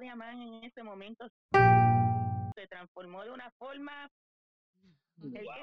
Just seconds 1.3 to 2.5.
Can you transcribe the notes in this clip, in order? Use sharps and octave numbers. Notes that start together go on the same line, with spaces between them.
A#1 G2 G4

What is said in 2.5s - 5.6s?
se transformó de una forma Él que